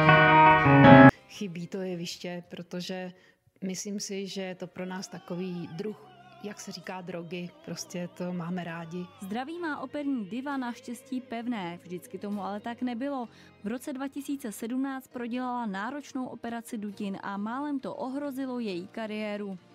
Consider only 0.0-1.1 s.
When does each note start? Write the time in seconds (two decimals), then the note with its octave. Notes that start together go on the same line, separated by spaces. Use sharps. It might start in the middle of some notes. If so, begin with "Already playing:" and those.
Already playing: D#3
0.09 F#4
0.27 D#4
0.46 F#4
0.65 C#3
0.84 C3 C#4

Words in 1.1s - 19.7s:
chybí to jeviště, protože myslím si, že je to pro nás takový druh jak se říká, drogy, prostě to máme rádi. Zdraví má operní diva naštěstí pevné, vždycky tomu ale tak nebylo. V roce 2017 prodělala náročnou operaci dutin a málem to ohrozilo její kariéru.